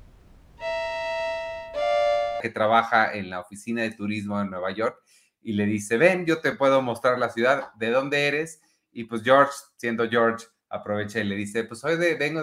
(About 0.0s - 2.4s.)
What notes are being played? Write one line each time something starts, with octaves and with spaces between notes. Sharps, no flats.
E5 A#5
D5 F5